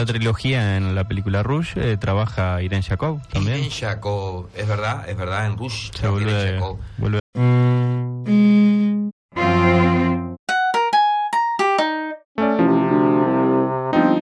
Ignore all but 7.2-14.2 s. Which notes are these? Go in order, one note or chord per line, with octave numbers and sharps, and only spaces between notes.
B2
G#3
F#2 F3 C4 F4
F#5
A#4
G#5
A#5
G4
D#4
A3 C#4 D5
A1 C3 F3
D2
C2
G1 F3 C4 D#4